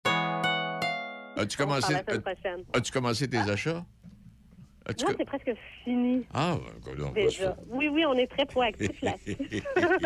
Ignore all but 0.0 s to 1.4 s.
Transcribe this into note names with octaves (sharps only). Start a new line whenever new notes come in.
E3 G#3 B3 C#5
F#5
F5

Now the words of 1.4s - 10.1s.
As-tu commencé- parle La semaine prochaine. As-tu commencé tes achats? Co- c'est presque fini. Ah, ben, se Déjà. Oui, oui, on est très proactifs là-dessus.